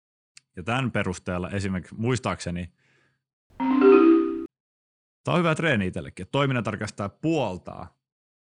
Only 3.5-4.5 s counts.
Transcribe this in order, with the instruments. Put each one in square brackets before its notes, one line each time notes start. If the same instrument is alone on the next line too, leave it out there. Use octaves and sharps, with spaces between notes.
[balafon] C4
D4
G4
E4